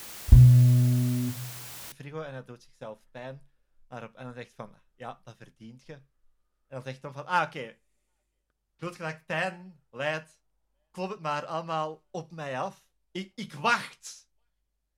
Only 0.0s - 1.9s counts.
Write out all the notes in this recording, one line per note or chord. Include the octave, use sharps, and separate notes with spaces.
B2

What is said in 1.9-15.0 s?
frigo en hij doet zichzelf pijn. Waarop en dan zegt van: ja, dat verdient je. En dan zegt Tom van: ah, oké. Wilt je dat ik pijn leid? Klop het maar allemaal op mij af. Ik, ik wacht!